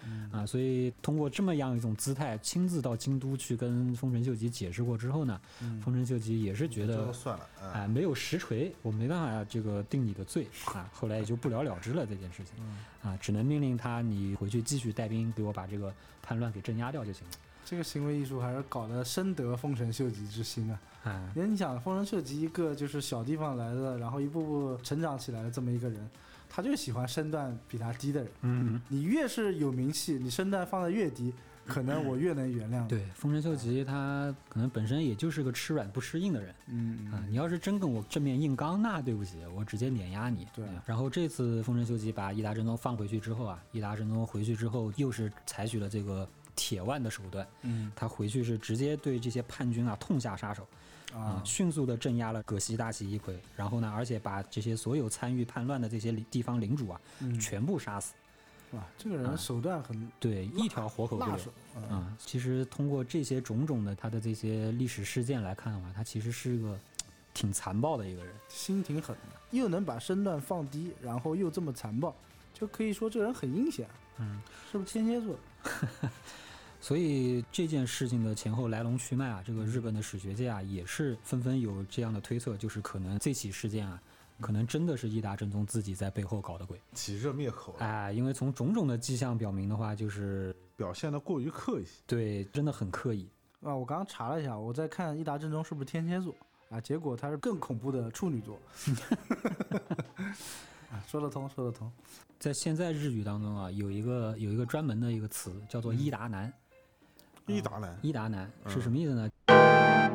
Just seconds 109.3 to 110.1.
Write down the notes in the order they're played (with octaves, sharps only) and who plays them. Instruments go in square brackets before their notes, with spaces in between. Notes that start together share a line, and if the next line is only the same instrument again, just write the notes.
[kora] A#2 G#3 G4 [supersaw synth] D#3 A3 [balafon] B4 [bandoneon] G5